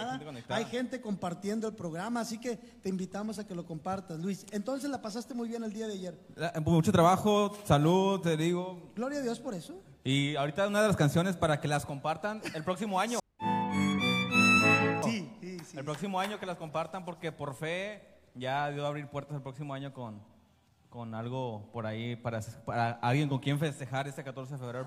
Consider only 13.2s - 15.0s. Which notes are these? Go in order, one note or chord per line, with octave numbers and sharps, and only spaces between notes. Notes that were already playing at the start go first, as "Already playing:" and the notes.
A2 E3 G3 B3 A5
G2 D3 G3 C#6
B2 F#3 B3 D6
A2 G3 B3 E6
A2 E3 A3 C#4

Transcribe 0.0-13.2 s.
hay gente conectada. Hay gente compartiendo el programa, así que te invitamos a que lo compartas, Luis. Entonces la pasaste muy bien el día de ayer. La- Mucho trabajo, salud, te digo. Gloria a Dios por eso. Y ahorita una de las canciones para que las compartan el próximo año.